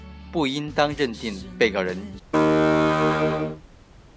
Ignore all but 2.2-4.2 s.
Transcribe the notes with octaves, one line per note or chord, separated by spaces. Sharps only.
D#2 D#3